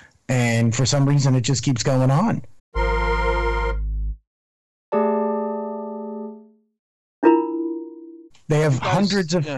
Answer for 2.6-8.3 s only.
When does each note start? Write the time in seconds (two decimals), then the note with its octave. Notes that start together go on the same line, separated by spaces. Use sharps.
2.75 G#1 F3 A#4 C6
4.92 A3 G4 G#4 D5 A5
7.23 D4 E4 F4 A#4 A#5 B5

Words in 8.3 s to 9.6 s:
They have hundreds of yeah.